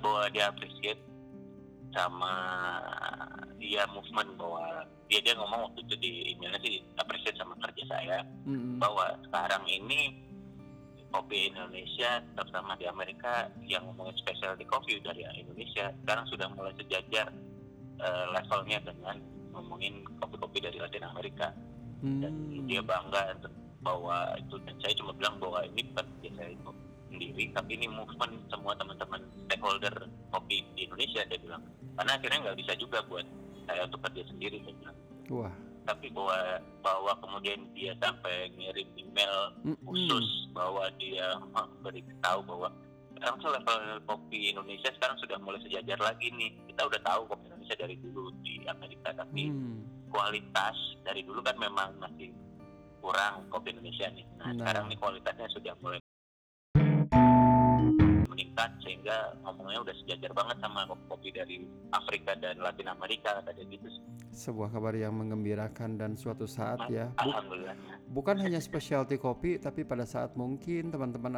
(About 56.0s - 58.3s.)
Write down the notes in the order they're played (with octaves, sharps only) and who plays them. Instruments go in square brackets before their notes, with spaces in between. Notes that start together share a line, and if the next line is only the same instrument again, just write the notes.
[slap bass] D3 E3 G#3
[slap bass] D2 B2 [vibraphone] B3 E5 A5
[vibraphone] D#4
[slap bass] E2 G#2 C#3